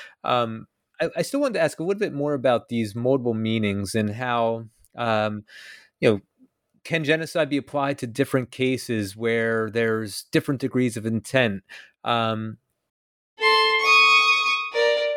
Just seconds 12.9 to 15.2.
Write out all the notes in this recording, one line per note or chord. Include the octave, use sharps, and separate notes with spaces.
A4 C6
C#6 D#6
A#4 D5